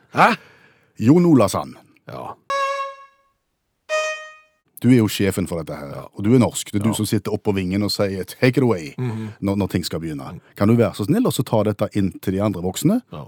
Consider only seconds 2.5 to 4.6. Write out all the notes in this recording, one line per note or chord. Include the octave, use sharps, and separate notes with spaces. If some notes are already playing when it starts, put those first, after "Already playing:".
Already playing: C#5
D#5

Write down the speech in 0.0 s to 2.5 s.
Hæ? Jon Olasand, Ja.